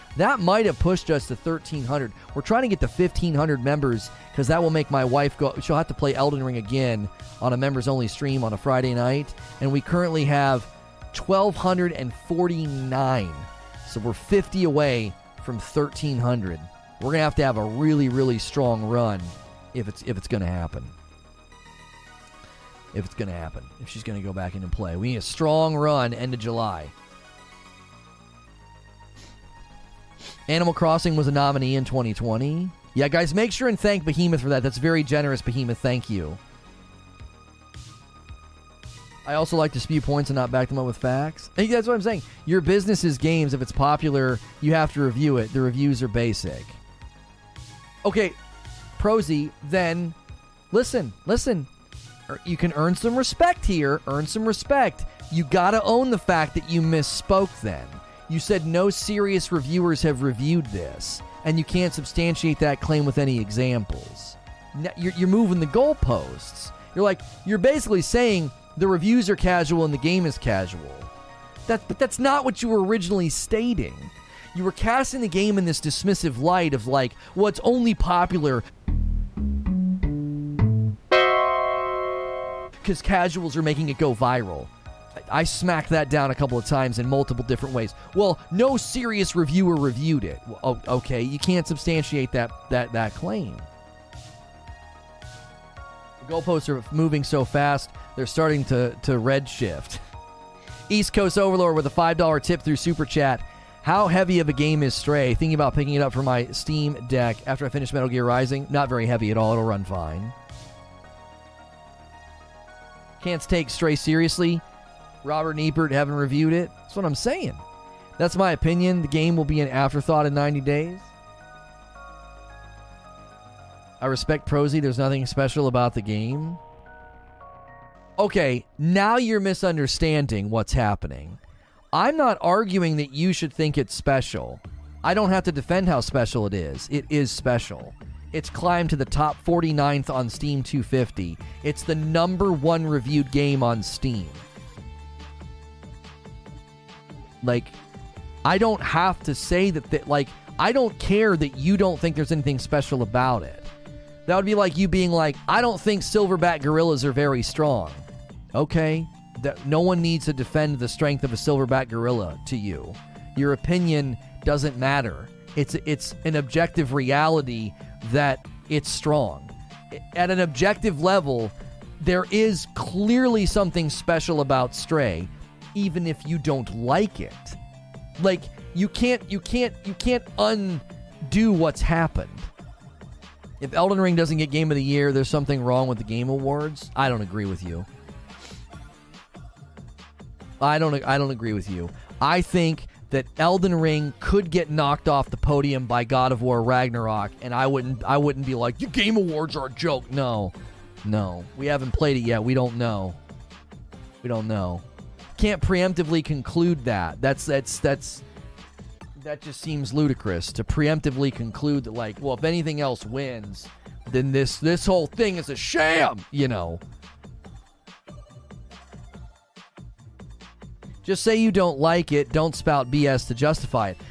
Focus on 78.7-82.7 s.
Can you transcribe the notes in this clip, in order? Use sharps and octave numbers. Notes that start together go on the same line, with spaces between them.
D#1
C#2
F#3
D3
A2
F#4 C5 D#5 E5 C6 C#6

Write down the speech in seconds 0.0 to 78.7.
That might have pushed us to 1,300. We're trying to get to 1,500 members because that will make my wife go. She'll have to play Elden Ring again on a members only stream on a Friday night. And we currently have 1,249. So we're 50 away from 1,300. We're gonna have to have a really, really strong run if it's if it's gonna happen. If it's gonna happen, if she's gonna go back in and play, we need a strong run end of July. Animal Crossing was a nominee in 2020. Yeah, guys, make sure and thank Behemoth for that. That's very generous, Behemoth. Thank you. I also like to spew points and not back them up with facts. And that's what I'm saying. Your business is games. If it's popular, you have to review it. The reviews are basic. Okay, Prozy, then listen, listen. You can earn some respect here. Earn some respect. You got to own the fact that you misspoke then. You said no serious reviewers have reviewed this, and you can't substantiate that claim with any examples. You're, you're moving the goalposts. You're like, you're basically saying the reviews are casual and the game is casual. That, but that's not what you were originally stating. You were casting the game in this dismissive light of like, well, it's only popular